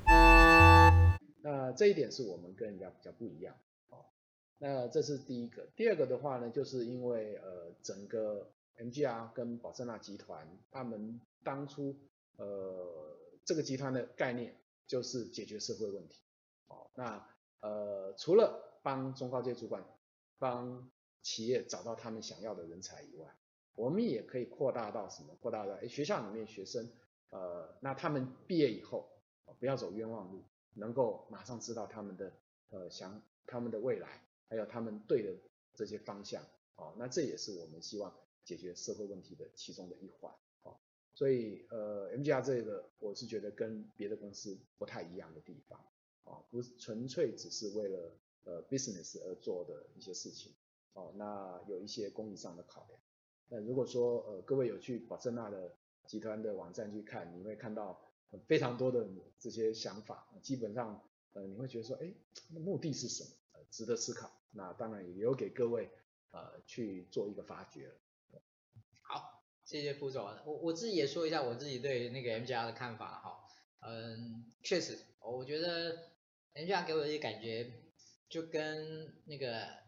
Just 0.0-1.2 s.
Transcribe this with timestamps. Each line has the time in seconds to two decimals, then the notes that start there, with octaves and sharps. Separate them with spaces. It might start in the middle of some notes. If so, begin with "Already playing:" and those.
0.08 F1 E3 A5
0.60 F2